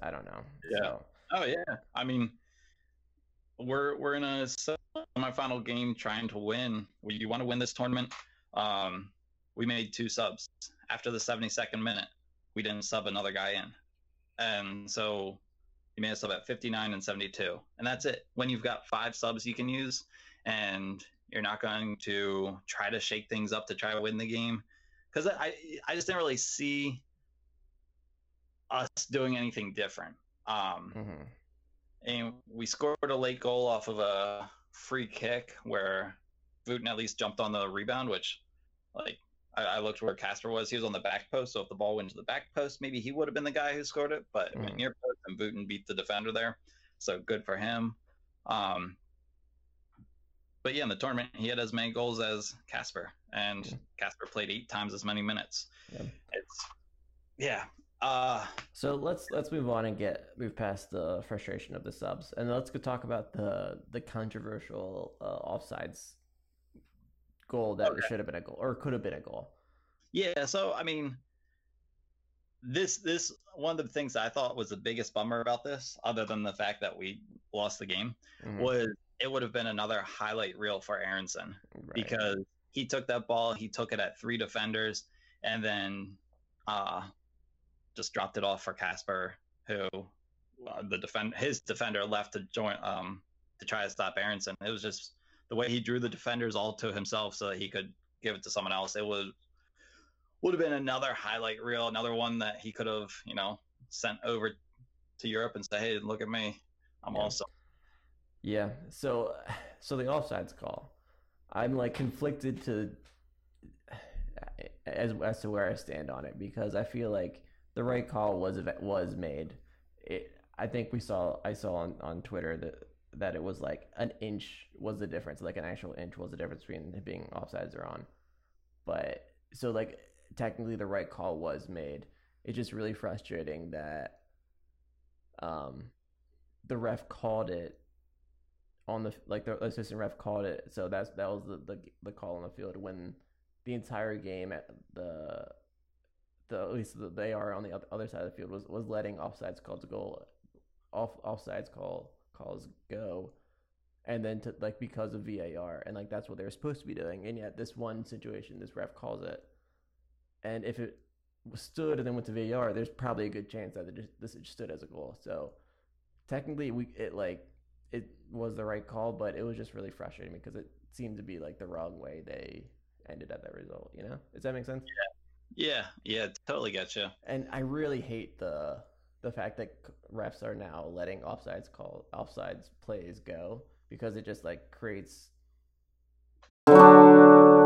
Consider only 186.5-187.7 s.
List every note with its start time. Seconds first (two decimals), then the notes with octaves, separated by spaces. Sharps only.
186.67 D3
186.71 F#3
186.75 F#4
186.79 D4